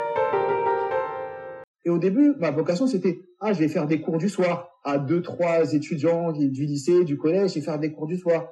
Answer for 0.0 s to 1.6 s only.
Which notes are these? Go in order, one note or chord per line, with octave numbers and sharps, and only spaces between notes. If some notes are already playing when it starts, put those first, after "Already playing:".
Already playing: A#4 D5
A4 C5
G4 A#4
G4 A#4
G4 A#4
A4 C5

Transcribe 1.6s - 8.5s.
Et au début, ma vocation, c'était, ah, je vais faire des cours du soir à deux, trois étudiants du lycée, du collège, je vais faire des cours du soir.